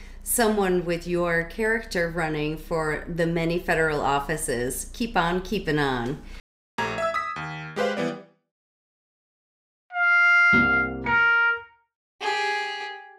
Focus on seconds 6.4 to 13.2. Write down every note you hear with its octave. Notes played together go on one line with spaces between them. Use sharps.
A#1 A3 G4 A#5 G#6
E5 E6
D#6 E6 B6
D#2
G#3 G4 B4 C5 F5
E3 G3 B3 D5
F5
C2 C3 A#3
A#4 C#7
G4 G#4